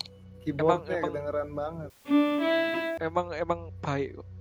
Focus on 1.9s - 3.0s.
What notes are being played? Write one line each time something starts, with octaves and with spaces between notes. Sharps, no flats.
D4
E4